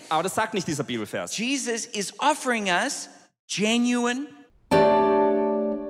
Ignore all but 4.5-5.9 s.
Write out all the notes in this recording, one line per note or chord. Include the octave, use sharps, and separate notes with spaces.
A3 D4 G4 C#5 D5 A5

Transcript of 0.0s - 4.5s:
Aber das sagt nicht dieser Bibelvers. Jesus is offering us genuine